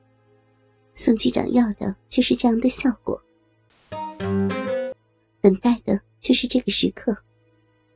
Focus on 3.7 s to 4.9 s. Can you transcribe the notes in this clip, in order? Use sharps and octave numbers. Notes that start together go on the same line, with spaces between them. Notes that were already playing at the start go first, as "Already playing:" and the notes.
D#4
G2 G3
G#3 C4 C5
B3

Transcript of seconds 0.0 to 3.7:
宋局长要的就是这样的效果，